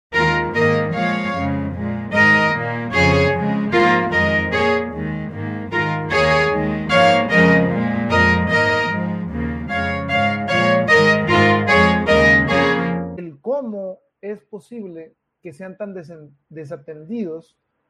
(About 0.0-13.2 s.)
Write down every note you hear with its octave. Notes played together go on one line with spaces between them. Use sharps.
D#2 D#3 G#3 F4 A#4
G#2 D#3 A#3 A#4 D#5
A#2 F3 G#3 C#5 F5
F2 C#3 G#3
A#2 G#3
G#2 D#3 G#3 A#4 D#5
A#2 A#3
F2 C#3 F3 G#4 C#5
F2 C#3 G#3
G#2 F3 A#3 F4 A#4
F2 D#3 G#3 A#4 D#5
A#2 A#3 G#4 C#5
D#2 D#3 G#3
G#2 D#3 A#3
G#2 D#3 G#3 F4 A#4
D#2 D#3 A#3 G#4 C#5
D#2 D#3 G#3
G#2 F3 A#3 C#5 F5
F2 C#3 F3 G#3 A#4 D#5
A#2 G#3
F2 F3 G#3 A#4 D#5
G#2 D#3 A#3 A#4 D#5
G#2 F3 G#3
D#2 C#3 F3 A#3
F2 C#3 G#3 C#5 F5
G#2 G#3 C#5 F5
A#2 F3 G#3 C#5 F5
G#2 D#3 G#3 A#4 D#5
G#2 G#3 F4 A#4
F2 F3 G#3 G#4 C#5
D#2 C#3 G#3 A#4 D#5
F2 C#3 F3 A#3 G#4 C#5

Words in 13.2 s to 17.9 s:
el cómo es posible que sean tan desatendidos